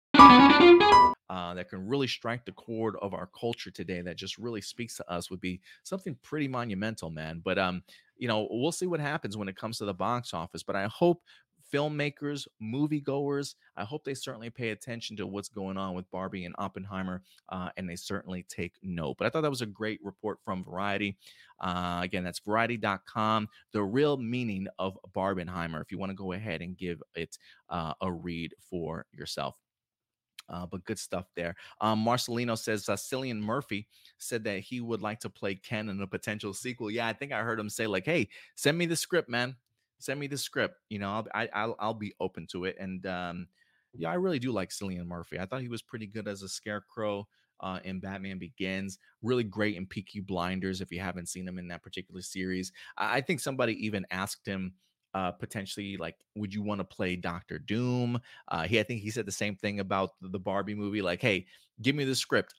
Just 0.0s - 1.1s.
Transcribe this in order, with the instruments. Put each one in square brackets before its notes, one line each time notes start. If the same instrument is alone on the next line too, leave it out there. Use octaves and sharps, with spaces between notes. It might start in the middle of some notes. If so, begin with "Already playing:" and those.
[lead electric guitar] D4
[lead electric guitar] C#4 [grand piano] B5 D6
[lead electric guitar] B3
C#4
D4
F4
G#4
[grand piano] B5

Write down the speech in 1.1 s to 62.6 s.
uh, that can really strike the chord of our culture today that just really speaks to us would be something pretty monumental man but um you know we'll see what happens when it comes to the box office but i hope filmmakers, moviegoers, I hope they certainly pay attention to what's going on with Barbie and Oppenheimer, uh, and they certainly take note. But I thought that was a great report from Variety. Uh, again, that's variety.com, the real meaning of Barbenheimer, if you want to go ahead and give it uh, a read for yourself. Uh, but good stuff there. Um, Marcelino says uh, Cillian Murphy said that he would like to play Ken in a potential sequel. Yeah, I think I heard him say like, "Hey, send me the script, man. Send me the script. You know, I'll I, i will I'll be open to it." And um, yeah, I really do like Cillian Murphy. I thought he was pretty good as a Scarecrow. Uh, in Batman Begins. Really great in Peaky Blinders. If you haven't seen him in that particular series, I think somebody even asked him uh, potentially like would you want to play Doctor Doom? Uh, he I think he said the same thing about the, Barbie movie. Like, hey, give me the script.